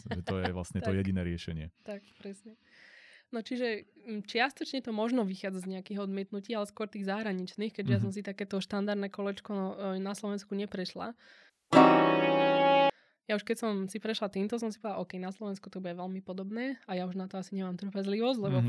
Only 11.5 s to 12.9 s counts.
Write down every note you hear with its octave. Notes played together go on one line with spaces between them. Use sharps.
E3 G3 C4 C#4 D#4 F#4